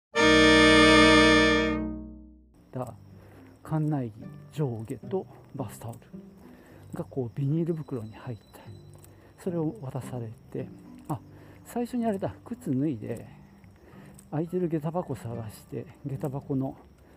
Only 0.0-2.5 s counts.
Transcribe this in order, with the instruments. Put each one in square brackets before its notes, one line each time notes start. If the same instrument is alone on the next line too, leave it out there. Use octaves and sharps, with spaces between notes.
[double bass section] B1 A3 [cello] D#4 [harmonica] A#4 D5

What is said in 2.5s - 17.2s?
た館内着上下とバスタオル。がこうビニール袋に入った。それを渡されてあ最初にあれだ靴脱いで空いてる下駄箱探して下駄箱の